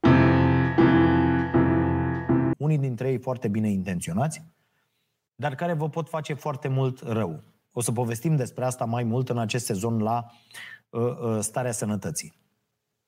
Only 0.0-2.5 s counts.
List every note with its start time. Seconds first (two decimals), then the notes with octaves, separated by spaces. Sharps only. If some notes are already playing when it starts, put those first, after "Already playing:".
0.04 F2 C3 E3
0.78 F2 C3 E3
1.54 F2 C3 E3
2.29 C3 E3